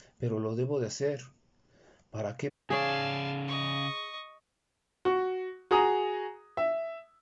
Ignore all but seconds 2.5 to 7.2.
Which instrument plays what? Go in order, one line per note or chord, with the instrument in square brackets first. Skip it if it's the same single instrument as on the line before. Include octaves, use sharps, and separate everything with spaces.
[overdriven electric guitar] C#3 D5 [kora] G#4 C#5 [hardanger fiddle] F5 A5
[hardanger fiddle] D#5 C#6
[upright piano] F#4 C#6
F#4 G#4 A#5 D#6
E5